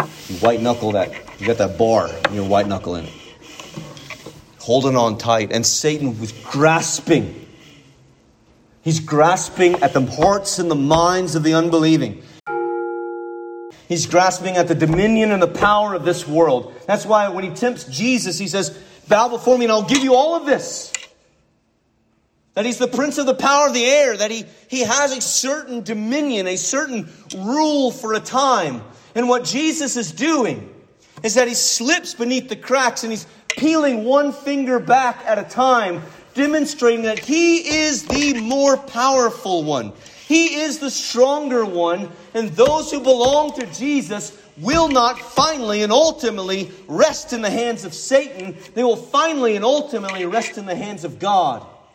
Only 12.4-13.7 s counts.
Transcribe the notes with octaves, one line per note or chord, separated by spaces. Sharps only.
F4 G4 A#4 G#5 F6